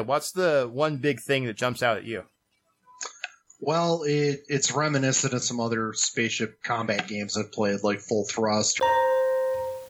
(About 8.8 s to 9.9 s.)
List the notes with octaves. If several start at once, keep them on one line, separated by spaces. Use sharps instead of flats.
C5 A#5